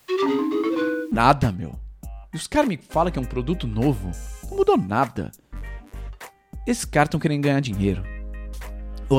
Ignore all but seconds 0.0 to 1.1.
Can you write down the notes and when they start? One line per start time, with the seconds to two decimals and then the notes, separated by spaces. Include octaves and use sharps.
0.09 F#4
0.18 G4
0.22 C#4
0.26 C4 G#4
0.39 D#4
0.51 E4 G#4
0.63 E4 A4
0.71 C5
0.76 D#4 B4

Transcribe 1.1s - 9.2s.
nada, meu. E os caras me falam que é um produto novo. Não mudou nada. Esses caras estão querendo ganhar dinheiro. Ou